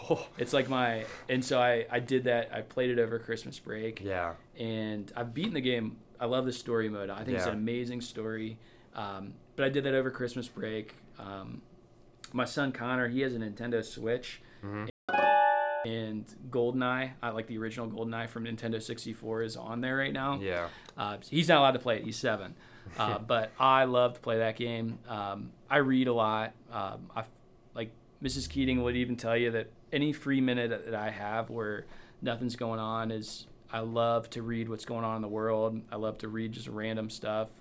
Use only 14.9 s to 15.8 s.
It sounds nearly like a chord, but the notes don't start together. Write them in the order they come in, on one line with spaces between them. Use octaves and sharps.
F#5 G#5 D5 A5